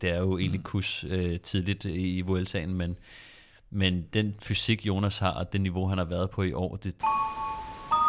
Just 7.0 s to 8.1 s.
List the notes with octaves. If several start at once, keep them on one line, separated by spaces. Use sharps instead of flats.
A5 C#6
A#5 D#6